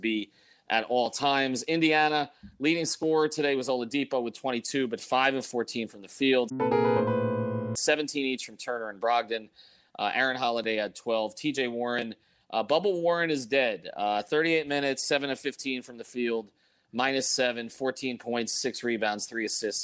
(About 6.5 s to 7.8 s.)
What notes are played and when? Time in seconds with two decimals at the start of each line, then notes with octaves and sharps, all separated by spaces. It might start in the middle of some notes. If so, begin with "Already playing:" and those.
Already playing: C3
6.60 A#2 A4 B4
6.71 G#4 A#4
6.78 A#2
6.84 B4
6.95 A2 C5
7.07 B4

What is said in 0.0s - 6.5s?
be at all times. Indiana leading scorer today was Oladipo with 22, but 5 of 14 from the field,